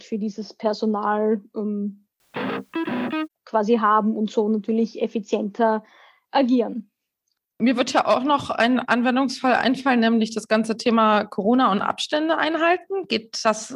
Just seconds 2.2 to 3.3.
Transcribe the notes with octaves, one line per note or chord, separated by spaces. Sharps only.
A#2 G3 C4 A4 B4
G#4 A#4
E4
A2 F#3 B3 E4
D#4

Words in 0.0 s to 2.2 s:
für dieses Personal ähm,